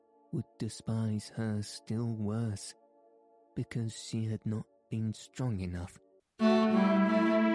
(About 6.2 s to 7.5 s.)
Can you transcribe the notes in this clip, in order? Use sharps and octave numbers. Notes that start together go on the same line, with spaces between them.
A3 F#4
G3 E4
A3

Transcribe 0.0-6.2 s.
would despise her still worse because she had not been strong enough